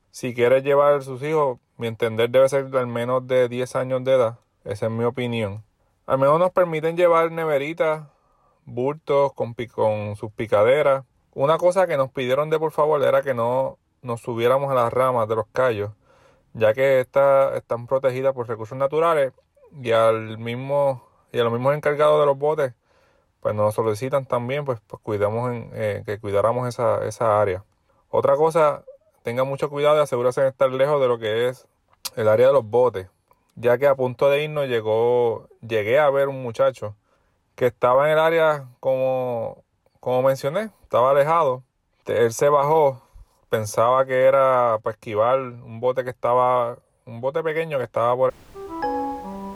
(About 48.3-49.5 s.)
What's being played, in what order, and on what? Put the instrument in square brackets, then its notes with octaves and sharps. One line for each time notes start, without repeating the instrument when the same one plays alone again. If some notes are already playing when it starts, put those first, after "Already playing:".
[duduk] G4
E4
[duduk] C#4 [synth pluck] B4 G#5
[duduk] G3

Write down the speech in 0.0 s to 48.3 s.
Si quieres llevar a sus hijos, mi entender debe ser de al menos de 10 años de edad. Esa es mi opinión. Al menos nos permiten llevar neveritas, bultos con sus picaderas. Una cosa que nos pidieron de por favor era que no nos subiéramos a las ramas de los callos, ya que estas están protegidas por recursos naturales y al mismo y a los mismos encargados de los botes pues nos solicitan también pues, pues cuidamos en, eh, que cuidáramos esa, esa área. Otra cosa tenga mucho cuidado y asegúrese de estar lejos de lo que es el área de los botes, ya que a punto de irnos llegó, llegué a ver un muchacho que estaba en el área como, como mencioné, estaba alejado. Él se bajó, pensaba que era para esquivar un bote que estaba, un bote pequeño que estaba por